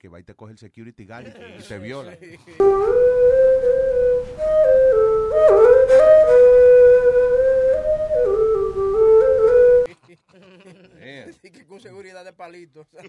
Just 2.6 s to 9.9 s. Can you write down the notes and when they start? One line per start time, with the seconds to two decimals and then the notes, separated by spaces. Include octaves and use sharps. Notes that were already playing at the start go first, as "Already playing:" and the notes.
Already playing: G4
2.90 B4
3.31 C5
3.62 B4
3.71 C5
3.91 B4
4.38 D#5
4.64 C5
4.92 A4
5.32 D#5
5.49 G4
5.57 A4
5.65 B4
5.73 C5
5.88 C5
5.99 D#5
6.27 B4
7.34 C5
7.74 D#5
8.15 B4
8.26 G4
8.35 A4
8.55 G4
8.74 G4
8.94 A4
9.21 C5
9.38 A4
9.48 B4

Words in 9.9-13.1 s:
Man. Y que con seguridad de palitos.